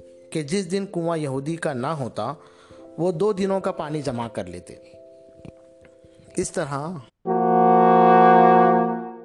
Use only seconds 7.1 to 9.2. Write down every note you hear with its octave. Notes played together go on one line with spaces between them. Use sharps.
F3 A#3 F#4